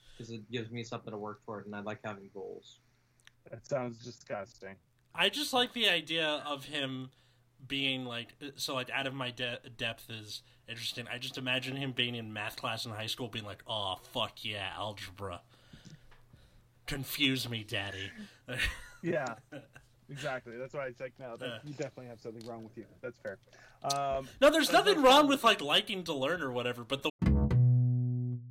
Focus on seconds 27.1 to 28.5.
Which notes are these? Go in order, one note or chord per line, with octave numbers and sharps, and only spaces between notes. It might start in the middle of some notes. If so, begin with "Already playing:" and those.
F1 C#2
B2